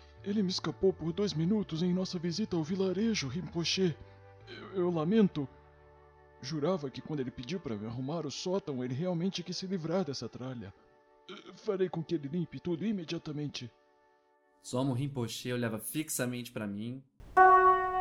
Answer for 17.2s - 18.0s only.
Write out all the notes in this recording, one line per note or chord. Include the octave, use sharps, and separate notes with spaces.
F#4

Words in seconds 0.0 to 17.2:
Ele me escapou por dois minutos em nossa visita ao vilarejo, Rinpoche. Eu, eu lamento. Jurava que quando ele pediu para me arrumar o sótão, ele realmente quis se livrar dessa tralha. Farei com que ele limpe tudo imediatamente. Somo Rinpoche olhava fixamente para mim,